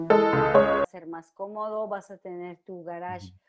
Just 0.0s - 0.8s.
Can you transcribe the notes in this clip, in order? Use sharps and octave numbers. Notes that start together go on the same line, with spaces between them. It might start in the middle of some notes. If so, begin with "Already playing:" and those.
Already playing: E3
G#3 A4
C#2
G#3 C#5